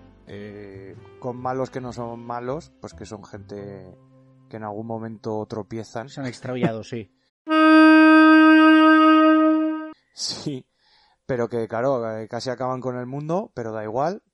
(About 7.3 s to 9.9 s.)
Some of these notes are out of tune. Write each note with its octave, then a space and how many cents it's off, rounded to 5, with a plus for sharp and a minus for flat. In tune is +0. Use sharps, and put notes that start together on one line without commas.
D#4 +15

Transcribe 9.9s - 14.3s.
Sí, pero que claro, eh, casi acaban con el mundo, pero da igual.